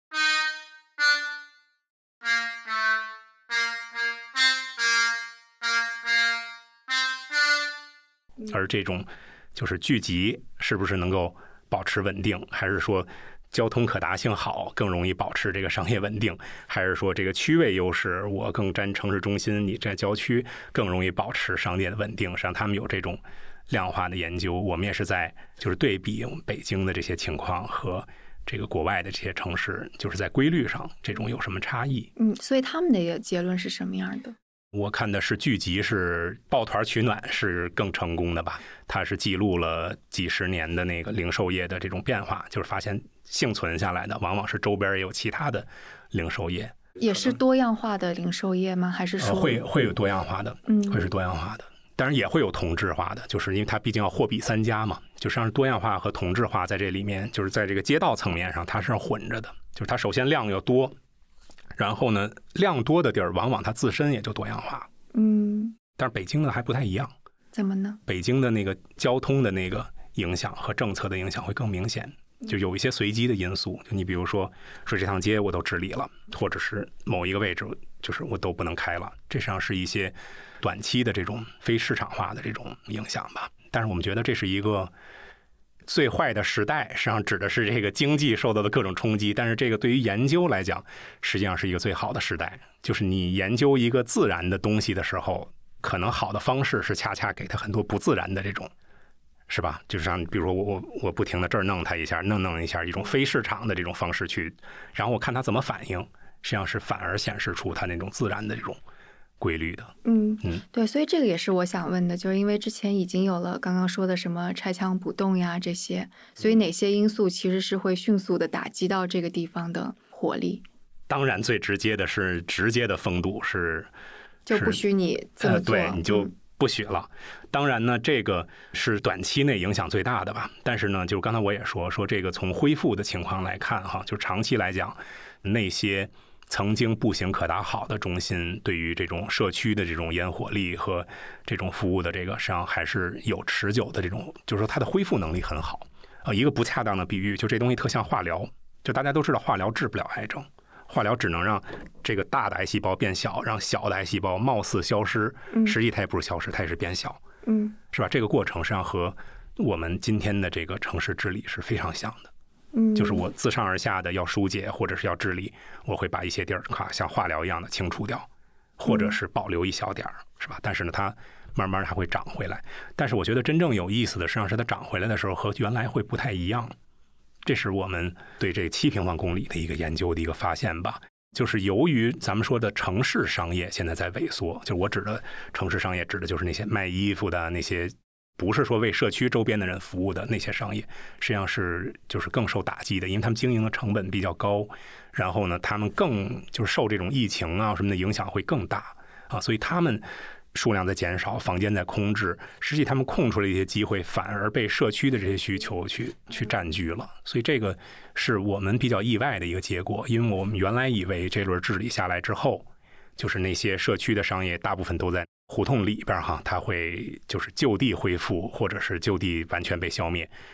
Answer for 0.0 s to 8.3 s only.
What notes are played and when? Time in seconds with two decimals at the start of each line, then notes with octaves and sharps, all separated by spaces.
0.13 D#4
0.98 D4
2.24 A#3
2.67 A3
3.51 A#3
3.93 A#3
4.36 C4
4.78 A#3
5.62 A#3
6.05 A#3
6.89 C4
7.32 D4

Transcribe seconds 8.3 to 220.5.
而这种。就是聚集是不是能够保持稳定，还是说交通可达性好更容易保持这个商业稳定，还是说这个区位优势我更占城市中心，你在郊区更容易保持商业的稳定？实际上他们有这种量化的研究，我们也是在就是对比北京的这些情况和这个国外的这些城市，就是在规律上这种有什么差异？嗯，所以他们的结论是什么样的？我看的是剧集，是抱团取暖是更成功的吧？它是记录了几十年的那个零售业的这种变化，就是发现幸存下来的往往是周边也有其他的零售业，也是多样化的零售业吗？还是说会会有多样化的？嗯，会是多样化的，当然也会有同质化的，就是因为它毕竟要货比三家嘛，就像是多样化和同质化在这里面，就是在这个街道层面上它是混着的，就是它首先量要多。然后呢，量多的地儿，往往它自身也就多样化。嗯，但是北京呢还不太一样。怎么呢？北京的那个交通的那个影响和政策的影响会更明显，就有一些随机的因素。就你比如说，说这趟街我都治理了，或者是某一个位置就是我都不能开了，这实际上是一些短期的这种非市场化的这种影响吧。但是我们觉得这是一个。最坏的时代，实际上指的是这个经济受到的各种冲击。但是，这个对于研究来讲，实际上是一个最好的时代。就是你研究一个自然的东西的时候，可能好的方式是恰恰给他很多不自然的这种，是吧？就是像比如说我我我不停的这儿弄它一下，弄弄一下，一种非市场的这种方式去，然后我看他怎么反应，实际上是反而显示出他那种自然的这种规律的。嗯嗯，对，所以这个也是我想问的，就是因为之前已经有了刚刚说的什么拆墙补洞呀这些，所以哪些因素其实是会迅速的打击到这个地方的活力？当然，最直接的是直接的风度是。就不许你这么做，对，你就不许了。当然呢，这个是短期内影响最大的吧。但是呢，就刚才我也说说这个从恢复的情况来看，哈，就长期来讲，那些曾经步行可达好的中心，对于这种社区的这种烟火力和这种服务的这个，实际上还是有持久的这种，就是说它的恢复能力很好。呃，一个不恰当的比喻，就这东西特像化疗，就大家都知道化疗治不了癌症。化疗只能让这个大的癌细胞变小，让小的癌细胞貌似消失，实际它也不是消失，它也是变小，嗯，是吧？这个过程实际上和我们今天的这个城市治理是非常像的，嗯，就是我自上而下的要疏解或者是要治理，我会把一些地儿咔像化疗一样的清除掉，或者是保留一小点儿，是吧？但是呢，它慢慢它会长回来。但是我觉得真正有意思的，实际上是它长回来的时候和原来会不太一样。这是我们对这七平方公里的一个研究的一个发现吧，就是由于咱们说的城市商业现在在萎缩，就我指的城市商业，指的就是那些卖衣服的那些，不是说为社区周边的人服务的那些商业，实际上是就是更受打击的，因为他们经营的成本比较高，然后呢，他们更就是受这种疫情啊什么的影响会更大啊，所以他们。数量在减少，房间在空置，实际他们空出来一些机会，反而被社区的这些需求去去占据了。所以这个是我们比较意外的一个结果，因为我们原来以为这轮治理下来之后，就是那些社区的商业大部分都在胡同里边哈，它会就是就地恢复，或者是就地完全被消灭。